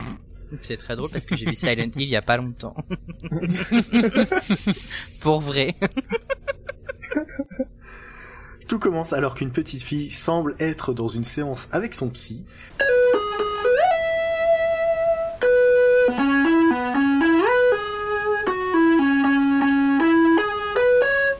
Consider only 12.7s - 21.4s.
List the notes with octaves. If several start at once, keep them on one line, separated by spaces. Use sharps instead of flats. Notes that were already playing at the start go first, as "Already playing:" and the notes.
C#5
B4
G#4
G#4
B4
F#5
E5
B4
B3
C#4
E4
B3
C#4
E4
B4
G#4
F#4
E4
C#4
C#4
C#4
E4
G#4
B4
C#5